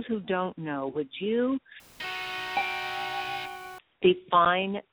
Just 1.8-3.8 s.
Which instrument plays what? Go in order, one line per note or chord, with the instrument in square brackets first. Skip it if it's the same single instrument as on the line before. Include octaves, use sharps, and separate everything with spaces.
[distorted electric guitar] D#4 A4 [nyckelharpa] F#4
[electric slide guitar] G5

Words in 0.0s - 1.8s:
who don't know would you